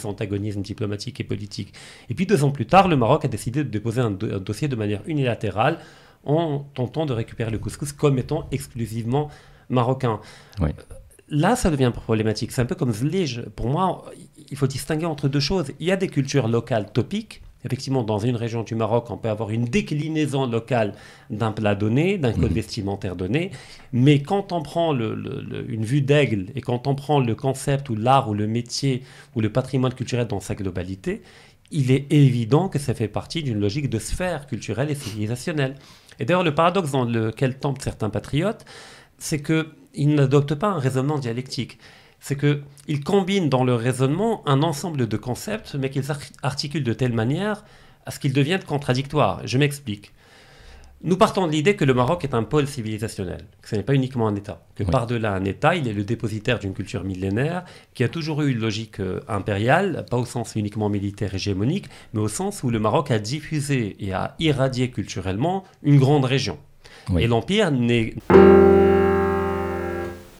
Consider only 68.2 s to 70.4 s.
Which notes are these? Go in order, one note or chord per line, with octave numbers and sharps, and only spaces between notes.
F2 G3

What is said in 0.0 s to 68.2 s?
antagonismes diplomatiques et politiques. Et puis deux ans plus tard, le Maroc a décidé de déposer un, do- un dossier de manière unilatérale en tentant de récupérer le couscous comme étant exclusivement marocain. Oui. Là, ça devient problématique. C'est un peu comme Zlige. Pour moi, il faut distinguer entre deux choses. Il y a des cultures locales topiques. Effectivement, dans une région du Maroc, on peut avoir une déclinaison locale d'un plat donné, d'un code Mhm. vestimentaire donné. Mais quand on prend le- le- le- une vue d'aigle et quand on prend le concept ou l'art ou le métier ou le patrimoine culturel dans sa globalité, il est évident que ça fait partie d'une logique de sphère culturelle et civilisationnelle. Et d'ailleurs, le paradoxe dans lequel tombent certains patriotes, c'est qu'ils n'adoptent pas un raisonnement dialectique. C'est qu'ils combinent dans leur raisonnement un ensemble de concepts, mais qu'ils ar- articulent de telle manière à ce qu'ils deviennent contradictoires. Je m'explique. Nous partons de l'idée que le Maroc est un pôle civilisationnel, que ce n'est pas uniquement un État, que Oui. par-delà un État, il est le dépositaire d'une culture millénaire qui a toujours eu une logique euh, impériale, pas au sens uniquement militaire hégémonique, mais au sens où le Maroc a diffusé et a irradié culturellement une grande région. Oui. Et l'Empire n'est